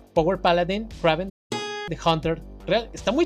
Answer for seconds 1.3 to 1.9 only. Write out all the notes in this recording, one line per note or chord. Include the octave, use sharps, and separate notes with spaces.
G#4